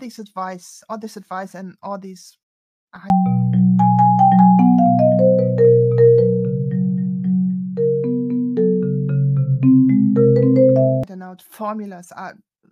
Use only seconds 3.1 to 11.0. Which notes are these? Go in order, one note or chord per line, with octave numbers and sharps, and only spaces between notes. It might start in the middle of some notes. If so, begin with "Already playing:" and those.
Already playing: F#3 G5
B2
F#3
B2 G#5
G#5
F#3
G5
F#3
G#5
B3 F#5
F5
B2
D#5
F#3
C5
B2 B4
A#4
B2
B2
A#4
F#3 B4
C#3
F#3
F#3
F#3
F#3
C#3 A#4
B3
B3
F#3 A4
C#3
C#3
C3
C4
G#3
C3 A#4
B4
C4
C5
C3
E5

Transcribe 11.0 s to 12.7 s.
don't know, formulas are